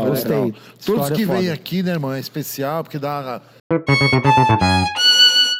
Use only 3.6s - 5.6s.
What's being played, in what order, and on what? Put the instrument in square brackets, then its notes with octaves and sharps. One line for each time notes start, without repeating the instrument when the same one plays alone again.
[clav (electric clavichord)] E3
[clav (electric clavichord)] C#3 [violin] C#6
[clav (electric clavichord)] C#3
C3
[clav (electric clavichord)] C#3 [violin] A5
[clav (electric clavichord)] C3
A2
[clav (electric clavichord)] F#2 [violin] G#5
[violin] F#6